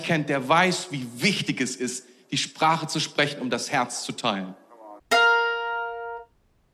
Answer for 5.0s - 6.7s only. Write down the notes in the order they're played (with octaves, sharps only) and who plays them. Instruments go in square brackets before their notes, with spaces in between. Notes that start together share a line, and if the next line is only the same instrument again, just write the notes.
[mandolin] A#4 F5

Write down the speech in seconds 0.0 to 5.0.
kennt, der weiß, wie wichtig es ist, die Sprache zu sprechen, um das Herz zu teilen.